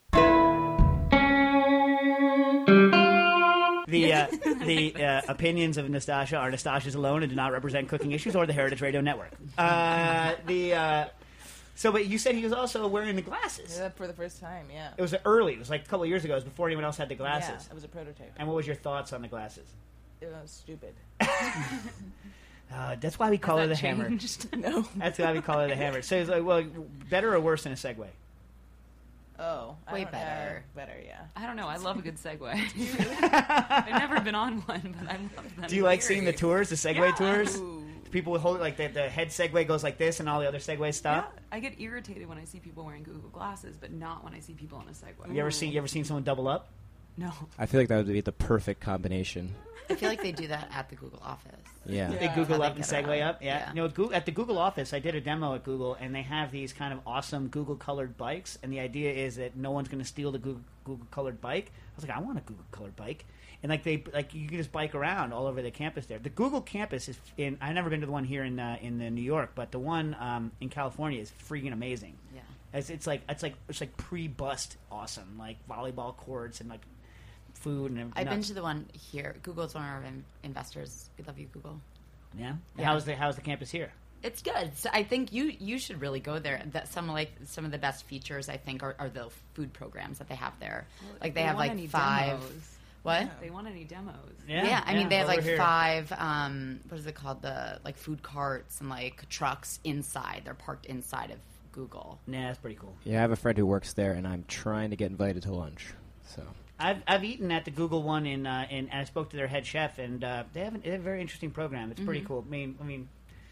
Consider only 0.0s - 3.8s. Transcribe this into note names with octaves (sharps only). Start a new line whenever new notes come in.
A#2 D#3 E4 B4
E2 C#3
C#4
G3
F4